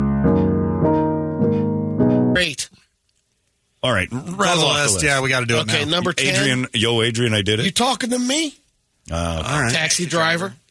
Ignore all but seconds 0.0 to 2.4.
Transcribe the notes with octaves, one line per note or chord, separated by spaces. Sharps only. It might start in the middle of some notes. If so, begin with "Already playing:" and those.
Already playing: C#2
F#2 D#3 A#3
D#3 A#3 D#4 A#4
G#2 D#3 A#3
B2 F#3 B3 D#4 G#4